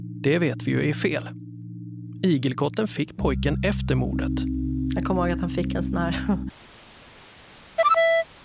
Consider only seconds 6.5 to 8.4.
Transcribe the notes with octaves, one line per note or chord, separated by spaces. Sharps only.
E5
D6
E6
E5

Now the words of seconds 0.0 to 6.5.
det vet vi ju är fel. Igelkotten fick pojken efter mordet. Jag kommer ihåg att han fick en sån här,